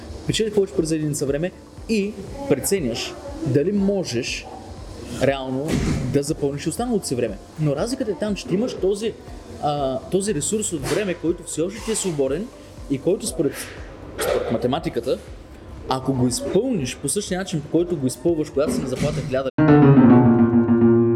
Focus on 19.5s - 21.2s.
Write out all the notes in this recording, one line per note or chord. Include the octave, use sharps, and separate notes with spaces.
D#3
D3
C#3
C3
A#2
B2
A#2
A#2
A#2
A#2
A#2